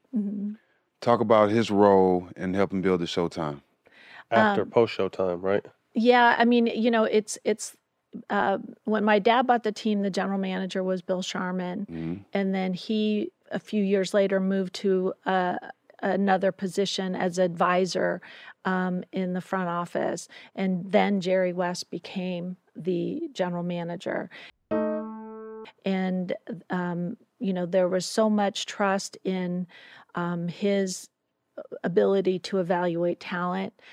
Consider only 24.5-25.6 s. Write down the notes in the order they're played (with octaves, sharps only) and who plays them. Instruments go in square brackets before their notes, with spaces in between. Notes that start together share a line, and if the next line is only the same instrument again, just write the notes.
[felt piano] A3 [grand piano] D#4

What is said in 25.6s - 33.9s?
and um, you know there was so much trust in um, his ability to evaluate talent.